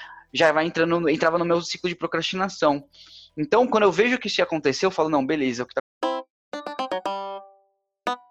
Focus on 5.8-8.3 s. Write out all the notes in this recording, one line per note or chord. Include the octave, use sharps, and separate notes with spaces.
C4 E4
D4
D4
C4
F#3
G3
B3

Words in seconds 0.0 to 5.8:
já vai entrando, entrava no meu ciclo de procrastinação. Então, quando eu vejo que isso ia acontecer, eu falo, não, beleza, o que está